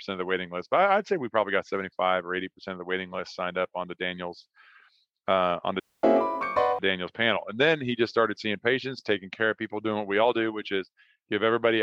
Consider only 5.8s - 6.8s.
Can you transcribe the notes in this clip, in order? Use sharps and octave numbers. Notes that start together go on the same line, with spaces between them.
A#3 C4 C#4 E4 F#4 G#4
B5 D6
C#6 D6 G6 C#7
B4 D5 D#5 F#5 C6 C#6